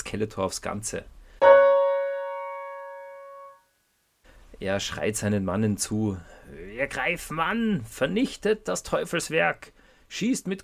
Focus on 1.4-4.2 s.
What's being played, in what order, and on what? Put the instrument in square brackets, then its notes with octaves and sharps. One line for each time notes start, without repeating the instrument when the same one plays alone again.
[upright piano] C#5 A#5 F#6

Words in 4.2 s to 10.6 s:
Er schreit seinen Mannen zu: Wir greifen an, vernichtet das Teufelswerk, schießt mit